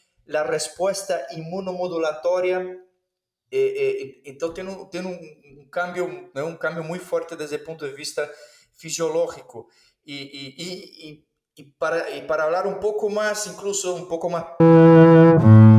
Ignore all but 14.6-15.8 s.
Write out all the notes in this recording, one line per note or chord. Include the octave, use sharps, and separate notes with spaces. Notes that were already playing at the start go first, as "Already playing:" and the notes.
Already playing: E3
A2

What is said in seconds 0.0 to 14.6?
la respuesta inmunomodulatoria eh, eh, então tem um, tem um, um cambio, um cambio muito forte desde o ponto de vista fisiológico. E, e, e, e, para, e para falar um pouco mais, incluso um pouco mais